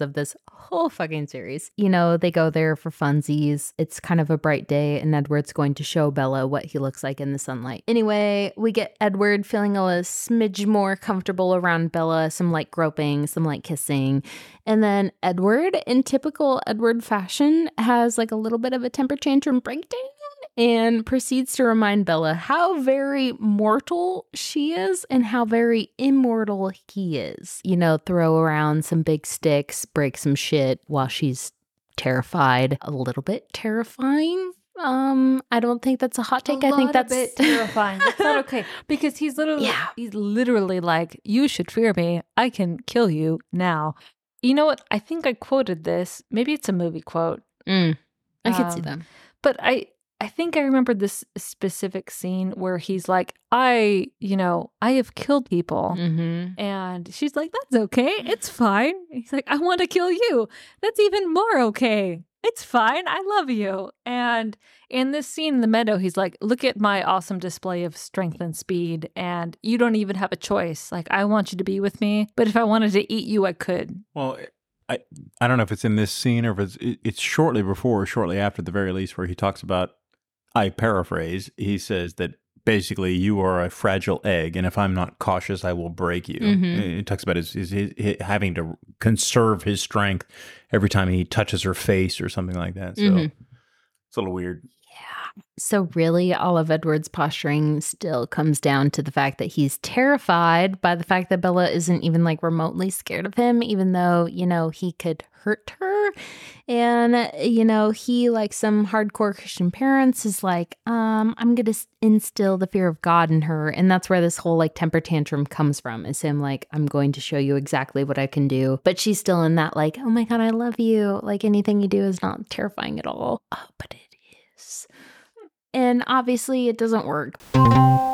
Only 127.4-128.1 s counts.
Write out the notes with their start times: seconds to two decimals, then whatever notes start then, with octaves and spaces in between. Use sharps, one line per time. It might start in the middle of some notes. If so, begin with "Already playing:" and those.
127.54 C3 C4
127.65 A#2
127.71 C3 C4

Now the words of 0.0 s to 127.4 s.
of this whole fucking series. You know, they go there for funsies. It's kind of a bright day, and Edward's going to show Bella what he looks like in the sunlight. Anyway, we get Edward feeling a smidge more comfortable around Bella, some light groping, some light kissing. And then Edward, in typical Edward fashion, has like a little bit of a temper tantrum breakdown and proceeds to remind Bella how very mortal she is and how very immortal he is. You know, throw around some big sticks, break some shit while she's terrified, a little bit terrifying. Um, I don't think that's a hot take. I think that's bit terrifying. That's not okay because he's literally Yeah. he's literally like, "You should fear me. I can kill you now." You know what? I think I quoted this. Maybe it's a movie quote, Mm, I could see Um, them. but I I think I remember this specific scene where he's like, "I, you know, I have killed people." Mm-hmm. And she's like, That's okay. It's fine. He's like, I want to kill you. That's even more okay. It's fine. I love you. And in this scene in the meadow, he's like, Look at my awesome display of strength and speed. And you don't even have a choice. Like, I want you to be with me. But if I wanted to eat you, I could. Well, I I don't know if it's in this scene or if it's it- it's shortly before or shortly after, the very least, where he talks about. I paraphrase. He says that basically you are a fragile egg, and if I'm not cautious, I will break you. Mhm. He talks about his, his, his, having to conserve his strength every time he touches her face or something like that. So Mhm. it's a little weird. So, really, all of Edward's posturing still comes down to the fact that he's terrified by the fact that Bella isn't even like remotely scared of him, even though, you know, he could hurt her. And, you know, he, like some hardcore Christian parents, is like, um, I'm going to instill the fear of God in her. And that's where this whole like temper tantrum comes from is him like, I'm going to show you exactly what I can do. But she's still in that, like, oh my God, I love you. Like, anything you do is not terrifying at all. Oh, but it is. And obviously, it doesn't work